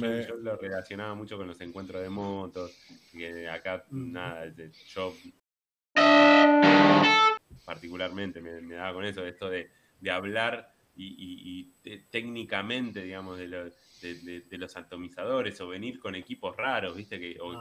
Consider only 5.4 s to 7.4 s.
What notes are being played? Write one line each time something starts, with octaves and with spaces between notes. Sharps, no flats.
D4 D#5 E5
G2 D#3
A4